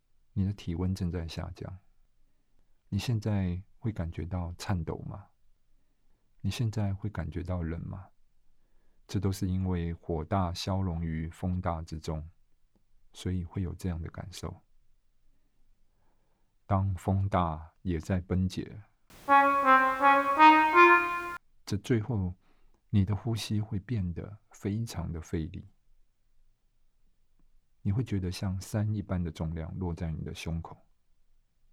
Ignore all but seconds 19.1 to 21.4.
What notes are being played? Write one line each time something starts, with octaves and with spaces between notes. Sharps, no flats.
C#4
C4
C#4
D#4
F4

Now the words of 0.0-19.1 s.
你的体温正在下降。你现在会感觉到颤抖吗？你现在会感觉到冷吗？这都是因为火大消融于风大之中。所以会有这样的感受。当风大也在崩解，